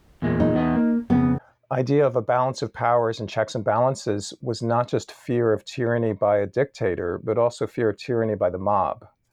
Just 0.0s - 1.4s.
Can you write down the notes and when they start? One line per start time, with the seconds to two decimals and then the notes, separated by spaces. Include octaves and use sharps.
0.22 E2 A#2 G#3
0.40 D#4
0.54 E2 B3 D#5
0.75 A#3
1.10 F2 C#3 B3